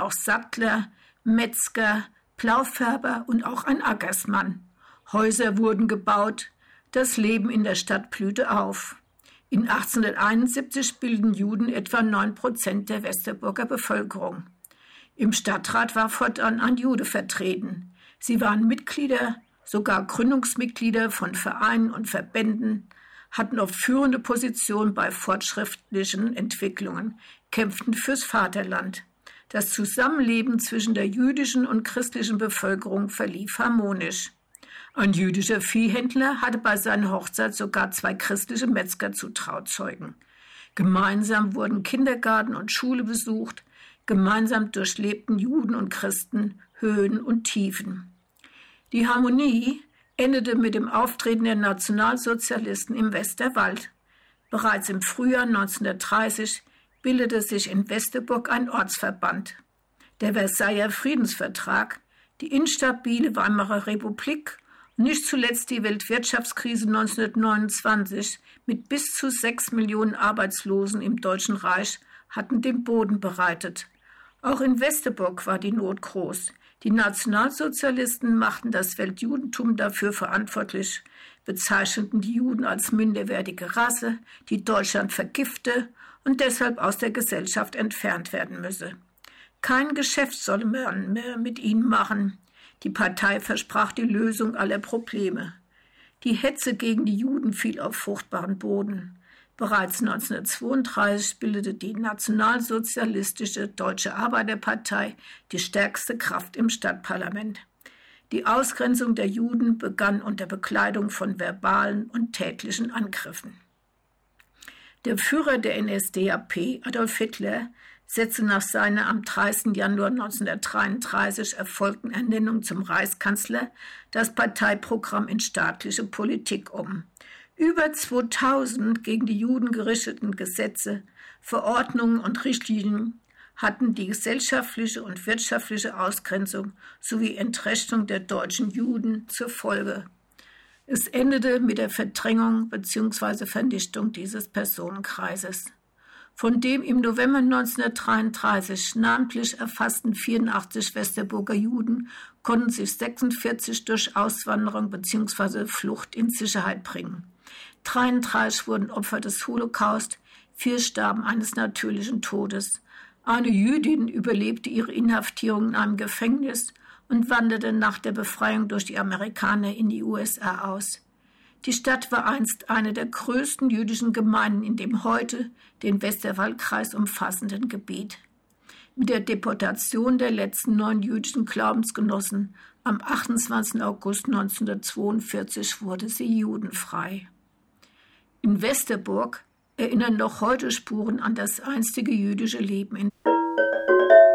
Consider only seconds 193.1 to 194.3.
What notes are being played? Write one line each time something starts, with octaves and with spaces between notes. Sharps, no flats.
E4 B4 D5
C#5
D5
F#4 C#5
D5
C#5 E5